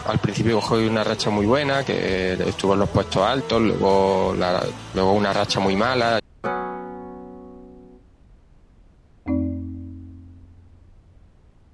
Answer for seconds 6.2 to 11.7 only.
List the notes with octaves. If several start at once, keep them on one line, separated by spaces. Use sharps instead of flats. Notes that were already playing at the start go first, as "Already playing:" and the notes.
F#3 B3 C#4
F2 A3 C4 D#4 D5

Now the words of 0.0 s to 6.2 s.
al principio cogió una racha muy buena, que estuvo en los puestos altos, luego, la- luego una racha muy mala